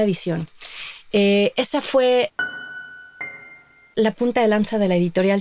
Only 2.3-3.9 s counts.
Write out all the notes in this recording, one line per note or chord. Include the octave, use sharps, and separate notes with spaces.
F#6
C7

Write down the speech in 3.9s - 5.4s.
la punta de lanza de la editorial